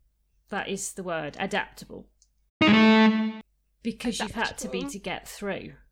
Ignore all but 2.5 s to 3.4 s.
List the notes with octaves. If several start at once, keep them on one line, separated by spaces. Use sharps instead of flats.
D#4
G#3
A3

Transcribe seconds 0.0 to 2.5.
That is the word adaptable.